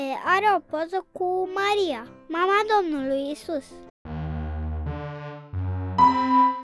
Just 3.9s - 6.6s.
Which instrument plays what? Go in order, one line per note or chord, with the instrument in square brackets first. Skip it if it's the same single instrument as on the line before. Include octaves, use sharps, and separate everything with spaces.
[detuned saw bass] D#2
D#2
D3
F#2
[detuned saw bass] C4 [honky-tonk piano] B5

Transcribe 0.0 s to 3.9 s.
are o poză cu Maria, mama Domnului Isus,